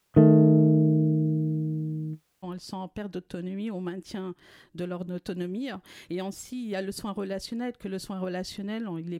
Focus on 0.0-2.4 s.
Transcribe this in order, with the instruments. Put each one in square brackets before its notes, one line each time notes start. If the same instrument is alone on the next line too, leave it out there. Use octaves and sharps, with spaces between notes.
[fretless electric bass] D#3 A3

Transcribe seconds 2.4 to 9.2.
elles sont en perte d'autonomie, au maintien de leur autonomie. Et ainsi, il y a le soin relationnel, que le soin relationnel, on- il n'est